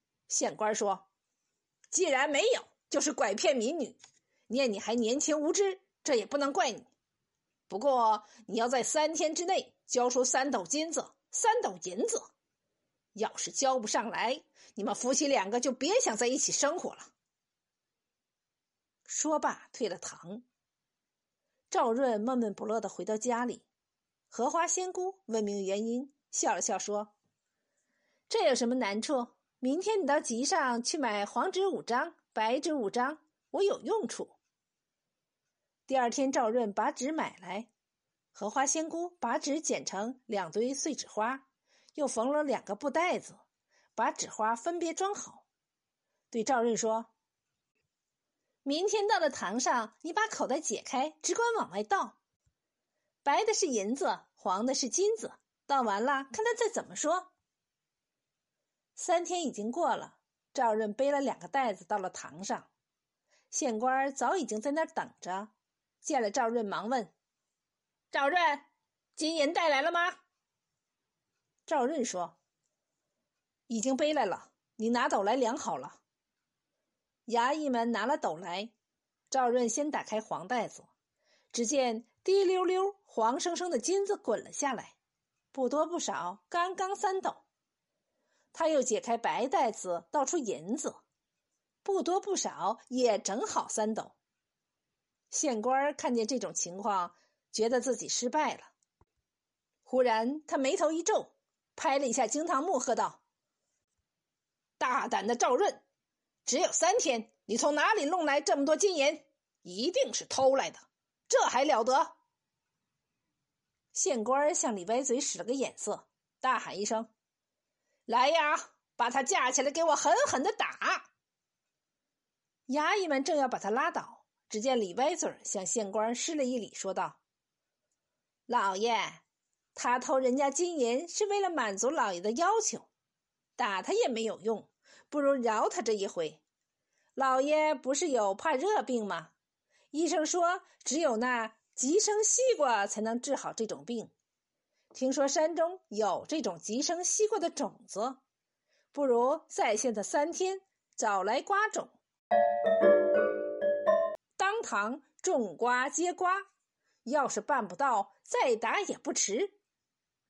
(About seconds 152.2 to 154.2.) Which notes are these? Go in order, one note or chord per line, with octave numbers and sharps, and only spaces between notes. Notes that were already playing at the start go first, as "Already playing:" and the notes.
D5 E5 F5 A5
A#4 E5
D#4 E4 F#4 G#4 B4 D5
G#4 A#4 C5
D5
D#5 E5 C6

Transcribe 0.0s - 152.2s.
县官说：“既然没有，就是拐骗民女。念你还年轻无知，这也不能怪你。不过你要在三天之内交出三斗金子、三斗银子。”要是交不上来，你们夫妻两个就别想在一起生活了。说罢，退了堂。赵润闷闷不乐的回到家里，荷花仙姑问明原因，笑了笑说：“这有什么难处？明天你到集上去买黄纸五张，白纸五张，我有用处。”第二天，赵润把纸买来，荷花仙姑把纸剪成两堆碎纸花。又缝了两个布袋子，把纸花分别装好，对赵润说：“明天到了堂上，你把口袋解开，只管往外倒。白的是银子，黄的是金子。倒完了，看他再怎么说。”三天已经过了，赵润背了两个袋子到了堂上，县官早已经在那儿等着。见了赵润，忙问：“赵润，金银带来了吗？”赵润说：“已经背来了，你拿斗来量好了。”衙役们拿了斗来，赵润先打开黄袋子，只见滴溜溜、黄生生的金子滚了下来，不多不少，刚刚三斗。他又解开白袋子，倒出银子，不多不少，也正好三斗。县官看见这种情况，觉得自己失败了。忽然，他眉头一皱，拍了一下惊堂木，喝道：“大胆的赵润，只有三天，你从哪里弄来这么多金银？一定是偷来的，这还了得！”县官向李歪嘴使了个眼色，大喊一声：“来呀，把他架起来，给我狠狠的打！”衙役们正要把他拉倒。只见李歪嘴向县官施了一礼，说道：“老爷，他偷人家金银是为了满足老爷的要求，打他也没有用，不如饶他这一回。老爷不是有怕热病吗？医生说只有那吉生西瓜才能治好这种病。听说山中有这种吉生西瓜的种子，不如在线他三天，找来瓜种，